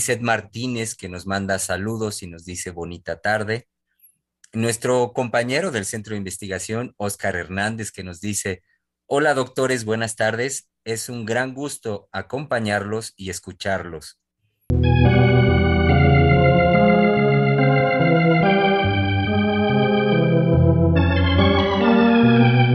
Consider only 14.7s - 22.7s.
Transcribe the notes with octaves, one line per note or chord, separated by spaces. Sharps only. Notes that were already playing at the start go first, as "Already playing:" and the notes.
Already playing: E2 B2
G#5
G3 F#5
E2
C#3 F5
F3
G#3
C#3
C4 F5
E3 F5
G3 G5
G2
G#3
C3
E3
F2
C#4 A5
C6
G3 C#6
B5
A#3 A5
G#5
B2
G5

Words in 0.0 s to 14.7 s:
Martínez, que nos manda saludos y nos dice bonita tarde. Nuestro compañero del Centro de Investigación, Oscar Hernández, que nos dice, hola doctores, buenas tardes. Es un gran gusto acompañarlos y escucharlos.